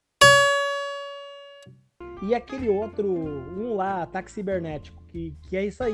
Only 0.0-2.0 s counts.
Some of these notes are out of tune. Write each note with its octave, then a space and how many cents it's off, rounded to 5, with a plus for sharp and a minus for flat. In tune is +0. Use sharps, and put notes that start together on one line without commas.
C#5 +30